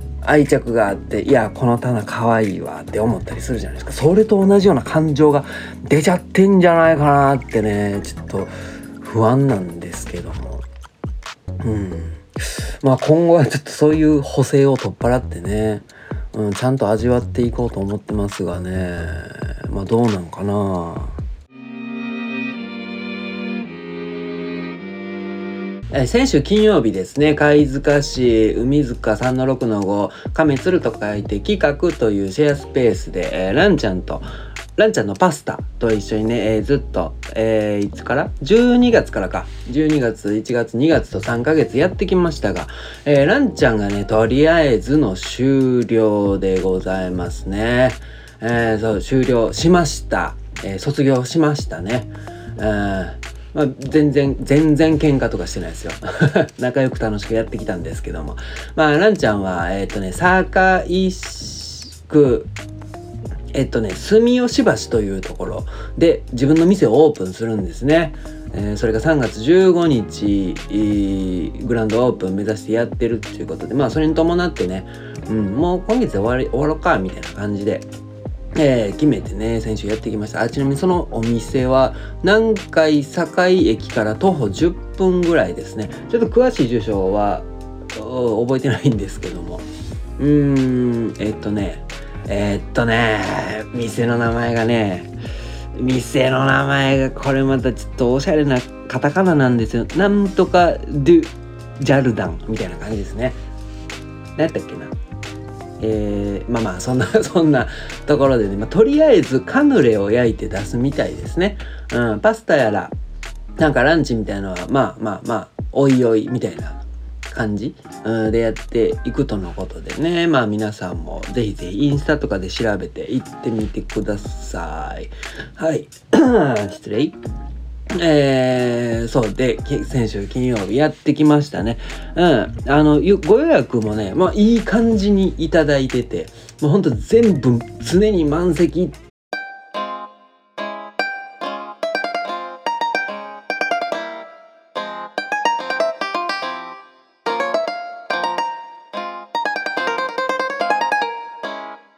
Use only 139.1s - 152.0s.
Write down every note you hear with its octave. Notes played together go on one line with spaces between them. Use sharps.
G5
G#3 C4 F4
G#3 C#4 E4
G5
G#3 C#4 F4
E5
G5
F5
F5
G#3 C4 F4
A#5
A#5
G5
G#3 C#4
G5
G5
F5
F5
G3 A#3 E4 E5
F3 G#3 C4
G5
G#5
A#5
F3 C4
G5
E5
G4
F4
G4
F3 C4 E4
F3 A#3 C#4 F4 A#4
C#5
E5
F5
F3 A#3 F4 G5
A#5
A#5
G#3 C4 F4
A#5
G#5
G5
G5
F3 C4 F4 C5
A#4
C5
A#4
C5
C5
C5
C#5
G#3 C4 F5
G#5
A#5
G#5
A#4
G#3 C#4 E4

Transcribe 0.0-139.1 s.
愛着があっていやこの棚可愛いわって思ったりするじゃないですか。それと同じような感情が出ちゃってんじゃないかなってねちょっと不安なんですけども。うん。まあ今後はちょっとそういう補正を取っ払ってね、うん、ちゃんと味わっていこうと思ってますがね。まあどうなんかな。え先週金曜日ですね、貝塚市海塚3の6の5、亀鶴と書いて企画というシェアスペースで、えー、ランちゃんと、ランちゃんのパスタと一緒にね、えー、ずっと、えー、いつから ?12 月からか。12月、1月、2月と3ヶ月やってきましたが、えー、ランちゃんがね、とりあえずの終了でございますね。えー、そう、終了しました。えー、卒業しましたね。えーまあ、全然、全然喧嘩とかしてないですよ。仲良く楽しくやってきたんですけども。まあ、ランちゃんは、えっ、ー、とね、堺区、えっとね、住吉橋というところで自分の店をオープンするんですね。えー、それが3月15日、グランドオープン目指してやってるっていうことで、まあそれに伴ってね、うん、もう今月終わり、終わろうか、みたいな感じで、えー、決めてね、先週やってきました。あ、ちなみにそのお店は、南海堺駅から徒歩10分ぐらいですね。ちょっと詳しい住所は、覚えてないんですけども。うーん、えっとね、え、っとね、店の名前がね、店の名前がこれまたちょっとおしゃれなカタカナなんですよ。なんとかドゥ・ジャルダンみたいな感じですね。何やったっけな？えー、まあまあそんな そんなところでね、まあ、とりあえずカヌレを焼いて出すみたいですね。うん、パスタやらなんかランチみたいなのはまあまあまあおいおいみたいな感じ、うん、でやっていくとのことでねまあ皆さんもぜひぜひインスタとかで調べて行ってみてください。はい失礼。えー、そうで、先週金曜日やってきましたね。うん。あの、ご予約もね、まあいい感じにいただいてて、もうほんと全部常に満席